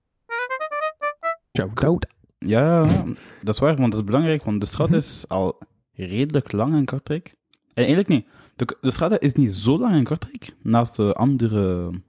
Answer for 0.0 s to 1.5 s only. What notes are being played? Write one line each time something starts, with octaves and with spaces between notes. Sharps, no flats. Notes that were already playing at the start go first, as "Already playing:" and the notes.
A#4
B4
C5
D#5
D5
D#5
D5
E5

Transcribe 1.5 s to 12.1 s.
Shout-out. Ja, dat is waar, want dat is belangrijk, want de straat is al redelijk lang in Kortrijk. En eigenlijk niet. De, de straat is niet zo lang in Kortrijk, naast de andere